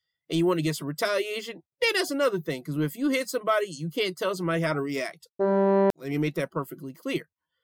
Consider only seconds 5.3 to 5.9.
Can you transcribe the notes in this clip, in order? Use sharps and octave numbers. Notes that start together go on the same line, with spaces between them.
G3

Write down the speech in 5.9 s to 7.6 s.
Let me make that perfectly clear.